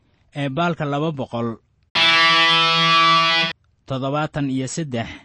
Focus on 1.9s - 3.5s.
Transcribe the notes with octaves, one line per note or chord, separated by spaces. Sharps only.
E3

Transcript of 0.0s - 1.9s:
ee baalka laba boqol